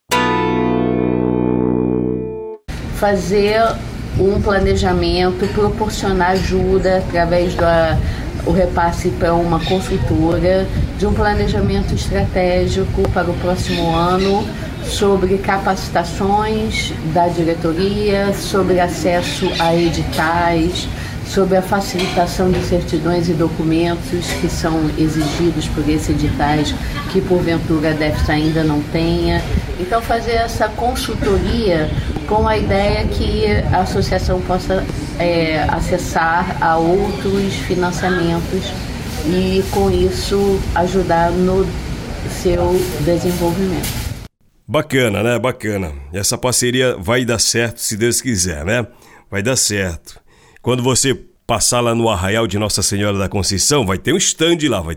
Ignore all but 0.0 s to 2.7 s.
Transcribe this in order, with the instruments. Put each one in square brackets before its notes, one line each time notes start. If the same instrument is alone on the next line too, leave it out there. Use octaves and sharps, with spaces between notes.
[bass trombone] B1 [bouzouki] A3 B3 F4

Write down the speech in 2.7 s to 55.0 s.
fazer um planejamento, proporcionar ajuda através do repasse para uma consultora de um planejamento estratégico para o próximo ano sobre capacitações da diretoria, sobre acesso a editais, sobre a facilitação de certidões e documentos que são exigidos por esses editais que porventura a DEFS ainda não tenha. Então fazer essa consultoria com a ideia que a associação possa é, acessar a outros financiamentos e com isso ajudar no seu desenvolvimento. Bacana, né? Bacana. Essa parceria vai dar certo se Deus quiser, né? Vai dar certo. Quando você passar lá no Arraial de Nossa Senhora da Conceição, vai ter um stand lá, vai